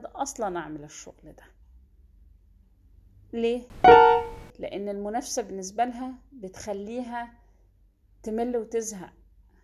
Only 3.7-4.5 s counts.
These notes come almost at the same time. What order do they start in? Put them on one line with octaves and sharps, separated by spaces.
F#5 A#4 A5